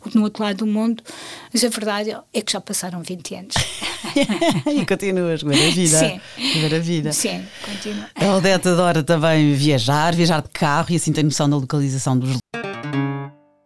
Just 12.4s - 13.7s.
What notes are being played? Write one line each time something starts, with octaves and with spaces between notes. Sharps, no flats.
A#3
G3
A#2
D3
C#3